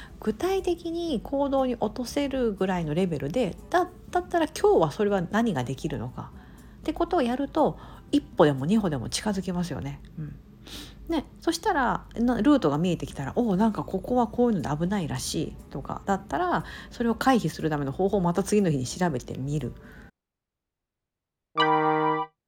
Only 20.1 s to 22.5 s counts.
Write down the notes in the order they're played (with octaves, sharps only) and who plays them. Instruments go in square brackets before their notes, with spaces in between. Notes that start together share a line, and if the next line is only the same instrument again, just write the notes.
[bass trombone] D#3 [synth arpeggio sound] G5 B5 D6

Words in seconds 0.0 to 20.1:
具体的に行動に落とせるぐらいのレベルでだだったら今日はそれは何ができるのか。ってことをやると一歩でも二歩でも近づきますよね。うん。ね、そしたらルートが見えてきたらおおんかここはこういうので危ないらしいとかだったらそれを回避するための方法をまた次の日に調べてみる。